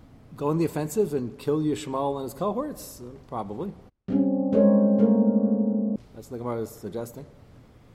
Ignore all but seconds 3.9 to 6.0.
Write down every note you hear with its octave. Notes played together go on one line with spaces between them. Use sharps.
G3 C4 C#4
G#3 A#4 C5 C#5
A3 A#3 A#4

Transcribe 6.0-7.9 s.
That's what the Gemara is suggesting.